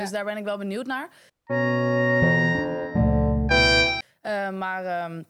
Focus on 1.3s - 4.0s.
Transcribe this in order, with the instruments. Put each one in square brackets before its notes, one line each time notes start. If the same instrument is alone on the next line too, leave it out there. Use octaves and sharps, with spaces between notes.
[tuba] B2 [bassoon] C#4 [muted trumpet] A#5
[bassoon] F2 [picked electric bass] E3
[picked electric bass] C#4 D4
[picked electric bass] C#2 A#2 F3 [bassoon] D3 [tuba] A3
[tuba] B2 [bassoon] E3 [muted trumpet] G5